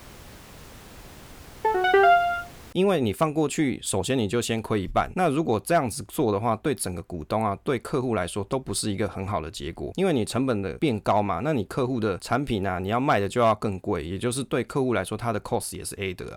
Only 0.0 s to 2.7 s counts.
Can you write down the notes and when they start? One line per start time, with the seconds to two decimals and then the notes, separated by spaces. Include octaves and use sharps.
1.65 A4
1.74 F#4
1.84 F#5
1.94 G4
2.03 F5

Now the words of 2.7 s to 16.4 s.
因为你放过去，首先你就先亏一半。那如果这样子做的话，对整个股东啊，对客户来说都不是一个很好的结果，因为你成本的变高嘛，那你客户的产品啊，你要卖的就要更贵，也就是对客户来说，它的 cost 也是 A 的。